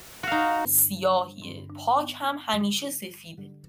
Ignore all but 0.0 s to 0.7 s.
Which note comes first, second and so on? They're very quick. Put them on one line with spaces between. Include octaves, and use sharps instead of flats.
F#4 F5 D#4